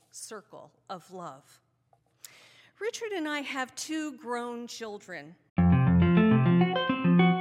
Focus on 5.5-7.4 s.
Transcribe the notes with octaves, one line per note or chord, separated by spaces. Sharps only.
F2
C3
F2
F3
A3
C3
F3
F#4
C5
C4
F3
F#4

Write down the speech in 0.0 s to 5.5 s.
circle of love. Richard and I have two grown children.